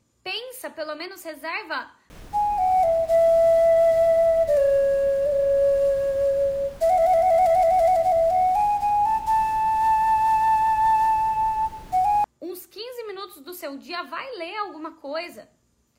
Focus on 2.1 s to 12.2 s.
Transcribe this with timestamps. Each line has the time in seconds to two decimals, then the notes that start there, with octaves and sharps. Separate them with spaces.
2.33 G#5
2.58 F#5
2.83 E5
3.08 E5
4.48 D5
4.57 C#5
5.26 D5
5.32 C#5
6.81 E5
6.90 F#5
6.98 E5
7.06 F#5
7.14 E5
7.22 F#5
7.30 E5
7.38 F#5
7.46 E5
7.55 F#5
7.63 E5
7.71 F#5
7.79 E5
7.88 F#5
7.96 E5
8.04 F#5
8.12 E5
8.30 F#5
8.55 G#5
8.81 G#5
9.05 A5
9.27 A5
11.93 F#5
12.05 G#5